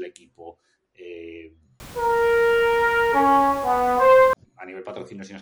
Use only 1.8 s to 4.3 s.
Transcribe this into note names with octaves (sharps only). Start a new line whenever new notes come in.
A#4
C#4
B3
C5